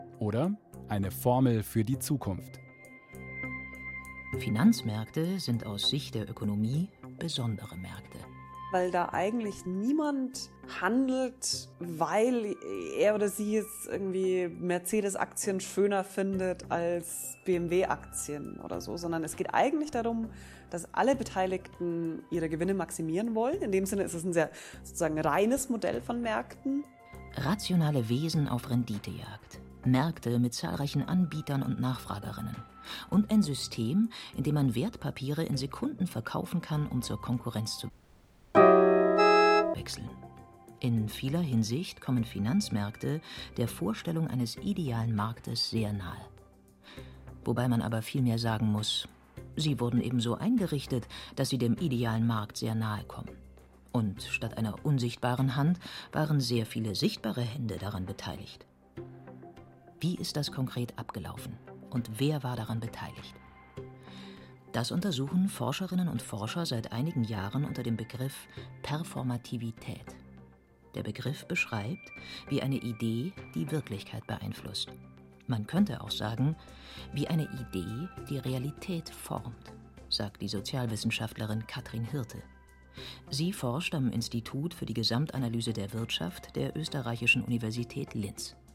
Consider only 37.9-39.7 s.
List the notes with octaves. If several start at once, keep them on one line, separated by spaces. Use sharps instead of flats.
F#3 E4 G4 D#5 G5
G#4 E6